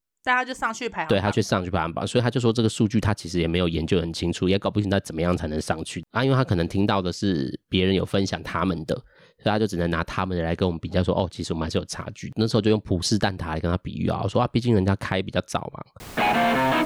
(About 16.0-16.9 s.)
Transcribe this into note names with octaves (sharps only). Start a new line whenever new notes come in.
A#2 G#3 E4 C5 F#5 G#5
A3 A#3 C5 F5
C3
B3 D#4 E4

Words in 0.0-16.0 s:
大家就上去排行榜，对，他去上去排行榜，所以他就说这个数据他其实也没有研究很清楚，也搞不清他怎么样才能上去啊，因为他可能听到的是别人有分享他们的，所以他就只能拿他们的来跟我们比较说，哦，其实我们还是有差距。那时候就用普式蛋挞来跟他比喻啊，说啊，毕竟人家开比较早嘛，